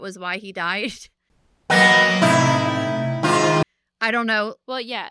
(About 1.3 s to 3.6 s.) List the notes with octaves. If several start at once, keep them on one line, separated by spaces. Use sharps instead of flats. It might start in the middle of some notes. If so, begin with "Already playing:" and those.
F#3 A#3 B3 D#5 F#5
A2 C3 D#4 E4
G#2 D#3 F4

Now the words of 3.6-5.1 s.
I don't know. Well, yeah.